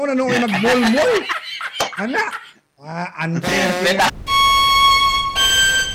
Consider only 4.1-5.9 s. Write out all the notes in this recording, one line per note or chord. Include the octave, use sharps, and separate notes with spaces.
C#6
G6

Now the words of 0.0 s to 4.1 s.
na no magmol-mol ana. Ah unfair.